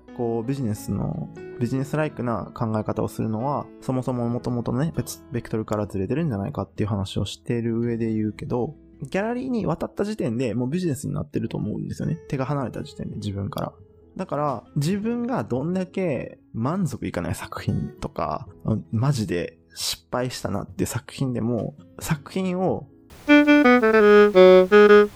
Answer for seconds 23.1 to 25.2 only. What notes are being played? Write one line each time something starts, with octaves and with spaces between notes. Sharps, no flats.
D4
D4
B3
A3
A3
G#3
F#3
G#3
G#3